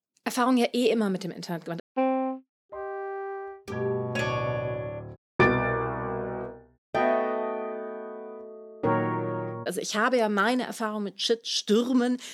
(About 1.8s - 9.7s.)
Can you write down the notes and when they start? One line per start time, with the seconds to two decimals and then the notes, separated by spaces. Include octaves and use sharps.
1.97 C4
2.72 G4 D#5 C6
3.68 G2 B2 A3 G4 G#6
4.15 D1 D4 C#5 G#6 D#7
5.39 C2 B2 F#4 D6 A6 D7
6.95 A3 B3 F#4 D#5 G5
8.83 A#2 D#3 F#3 A#4 C#5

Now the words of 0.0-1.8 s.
Erfahrung ja eh immer mit dem Internet gemacht.